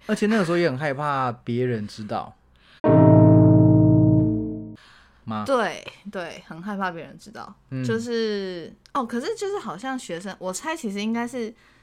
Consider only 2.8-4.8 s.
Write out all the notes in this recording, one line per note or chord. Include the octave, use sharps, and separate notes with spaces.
A1 C3 A3 D#4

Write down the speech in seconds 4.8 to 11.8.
吗？对对，很害怕别人知道，嗯就是哦，可是就是好像学生，我猜其实应该是